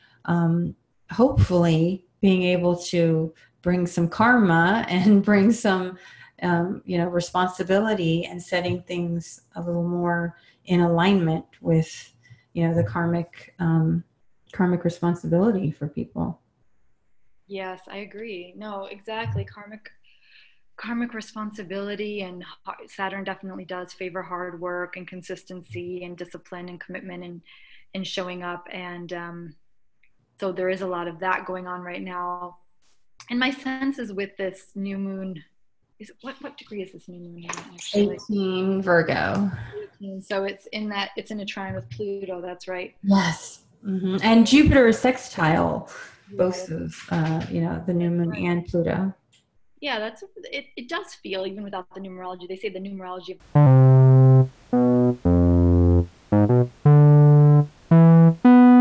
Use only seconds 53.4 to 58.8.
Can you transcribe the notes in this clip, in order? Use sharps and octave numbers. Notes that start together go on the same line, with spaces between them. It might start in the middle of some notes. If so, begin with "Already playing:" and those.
D3
C3
B2
F2
G#2
B2
D3
E3
B3